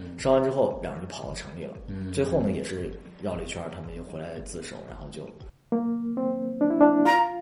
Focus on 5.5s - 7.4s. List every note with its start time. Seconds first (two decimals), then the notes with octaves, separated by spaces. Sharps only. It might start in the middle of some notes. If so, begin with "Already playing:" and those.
5.72 A#3
6.17 C4
6.61 D4
6.70 E4
6.81 D4
7.05 F4 A#5